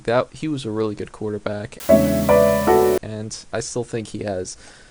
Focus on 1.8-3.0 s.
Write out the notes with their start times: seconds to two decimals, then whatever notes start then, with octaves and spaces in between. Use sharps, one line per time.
1.89 E2 C#3 G#3 D4 C#5 E5
2.29 B4 D5
2.67 F#4 A4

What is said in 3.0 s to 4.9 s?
and I still think he has